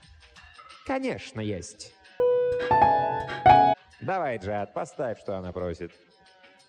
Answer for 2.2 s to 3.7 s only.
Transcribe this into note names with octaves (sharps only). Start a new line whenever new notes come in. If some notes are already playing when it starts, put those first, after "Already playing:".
Already playing: B4
A5
G#5
F#5
G#5